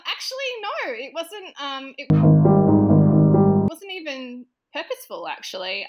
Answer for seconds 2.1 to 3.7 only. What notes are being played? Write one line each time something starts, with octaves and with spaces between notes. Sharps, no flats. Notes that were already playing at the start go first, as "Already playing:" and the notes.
Already playing: G#1
G#1
G3
G#2
G#1
G#1
G3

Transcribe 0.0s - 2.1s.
actually, no, it wasn't. Um, it